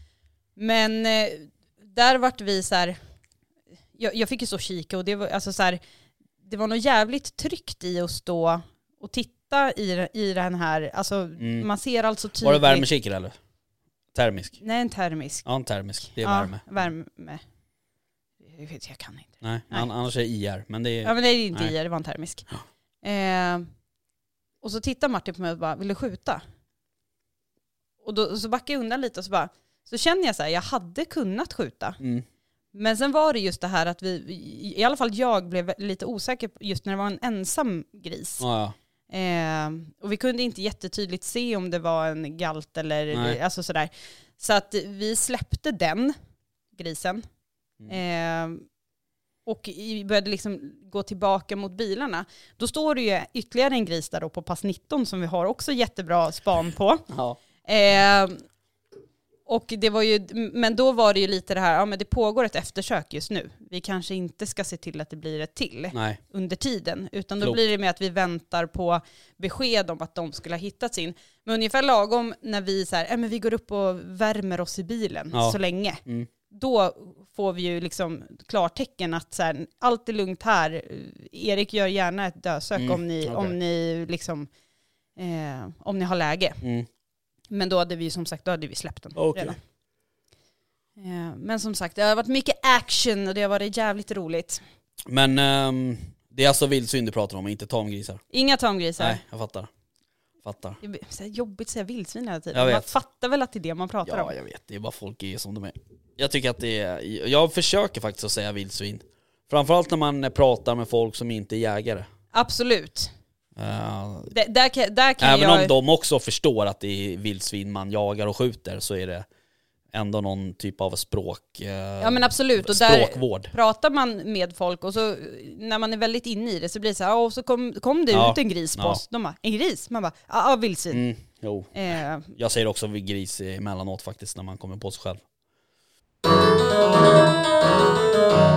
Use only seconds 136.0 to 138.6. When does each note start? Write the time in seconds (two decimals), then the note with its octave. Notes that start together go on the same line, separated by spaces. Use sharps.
136.24 F#2 C#3 E3 B4
136.41 A4
136.58 B3
136.70 G#3
136.81 F#3
136.93 D#2 C#3 E3 G#3
137.05 D#4
137.16 E4
137.27 E4
137.44 D#4
137.61 E2 C#3 F#3 C#4
137.79 B3
137.96 A3
138.13 G#3
138.30 F#2 D#3 F#3